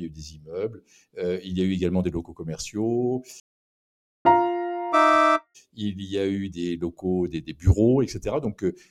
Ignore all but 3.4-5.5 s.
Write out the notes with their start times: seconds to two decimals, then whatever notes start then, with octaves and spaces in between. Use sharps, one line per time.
4.25 F4 F5 A#5
4.93 D#4 E5 D6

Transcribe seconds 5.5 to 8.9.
il y a eu des locaux, des, des bureaux, etc. Donc,